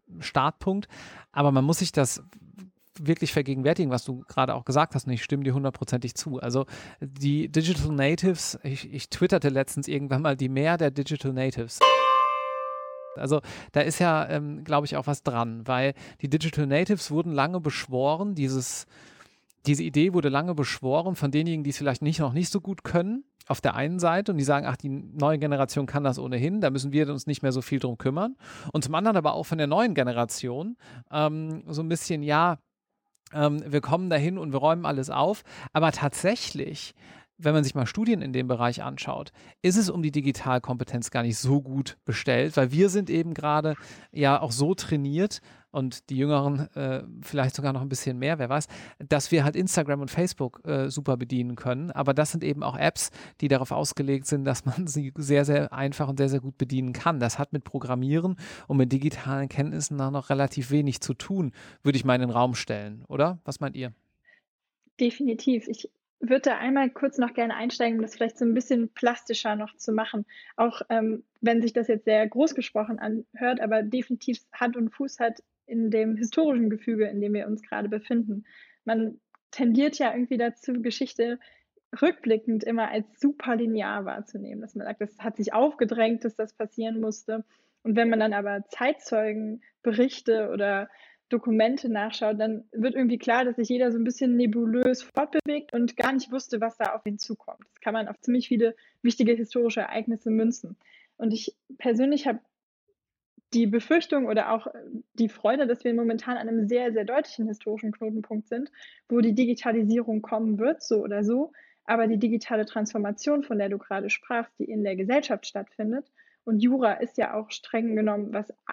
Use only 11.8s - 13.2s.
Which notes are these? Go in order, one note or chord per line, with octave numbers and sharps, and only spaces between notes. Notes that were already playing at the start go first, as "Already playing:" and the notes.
C5 D5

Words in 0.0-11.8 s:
Startpunkt. Aber man muss sich das wirklich vergegenwärtigen, was du gerade auch gesagt hast und ich stimme dir hundertprozentig zu. Also die Digital Natives, ich, ich twitterte letztens irgendwann mal die Mehr der Digital Natives.